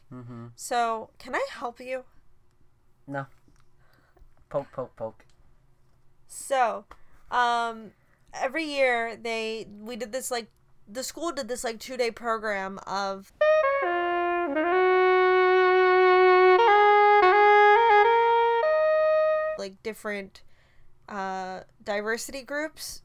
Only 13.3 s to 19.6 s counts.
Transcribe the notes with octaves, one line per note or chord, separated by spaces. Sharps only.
D#5
C#5
F4
C#4
D#4
F4
F#4
A#4
G#4
F#4
G#4
A#4
G#4
A#4
D#5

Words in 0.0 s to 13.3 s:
Mm-hmm. So, can I help you? No. Poke, poke, poke. So, um, every year they we did this like the school did this like two day program of